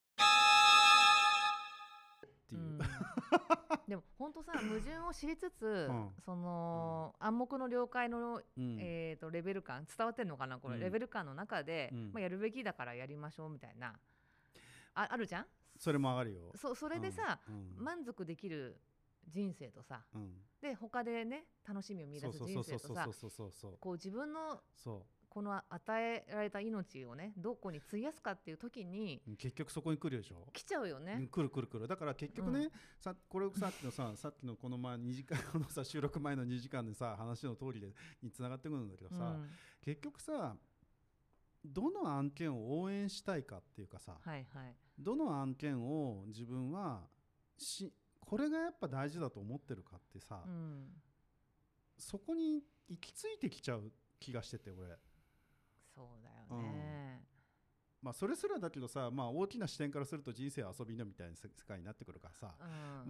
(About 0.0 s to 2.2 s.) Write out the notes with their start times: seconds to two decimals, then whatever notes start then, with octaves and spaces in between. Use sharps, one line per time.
0.18 G#5 D#6 E6 A6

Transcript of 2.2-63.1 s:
っていう、うん。でも本当さ矛盾を知りつつ、ん。その、暗黙の了解の、うん。えー、とレベル感伝わってるのかなこれ、うん。レベル感の中で、うん。まあ、やるべきだからやりましょうみたいな。ああるじゃん？それも上がるよ。そそれでさ、うん。うん。満足できる人生とさうん。で他でね楽しみを見出す人生とさそうそうそうそうこう自分のそこの与えられた命をねどこに費やすかっていう時にう結局そこに来るでしょ来ちゃうようんね。来る来る来るだから結局ね、うんさこれさっきのさ さっきのこの前2時間のさ収録前の2時間でさ話の通りでにつながってくるんだけどさ、うん結局さ どの案件を応援したいかっていうかさ、はいはい。どの案件を自分はしこれがやっぱ大事だと思ってるかってさ、うん、そこに行き着いてきちゃう気がしてて俺。そうだよね。まあそれすらだけどさ、まあ、大きな視点からすると人生は遊びのみたいな世界になってくるからさ、うん。